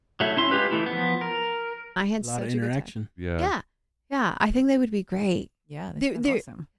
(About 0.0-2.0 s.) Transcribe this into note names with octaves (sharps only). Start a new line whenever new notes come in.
F#3 A3 E4
C#4 E4 C6
G#3 F4 G4 B4
E3 A3 E4
F3 B3
A#4